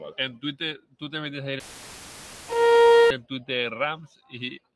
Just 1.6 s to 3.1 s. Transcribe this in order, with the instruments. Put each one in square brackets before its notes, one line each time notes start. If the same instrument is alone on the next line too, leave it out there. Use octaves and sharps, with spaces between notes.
[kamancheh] A#4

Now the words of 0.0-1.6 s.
mal. en Twitter, tú te metes ayer